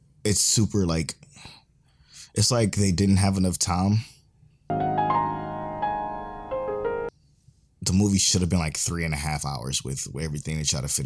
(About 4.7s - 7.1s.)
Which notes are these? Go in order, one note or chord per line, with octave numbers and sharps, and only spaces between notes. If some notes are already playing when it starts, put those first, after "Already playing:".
Already playing: G#2 D#3 F#3 C4 D#4 D#5 F5
F#5
G#5
C6
A#5
G#5
C5
G#4
A#4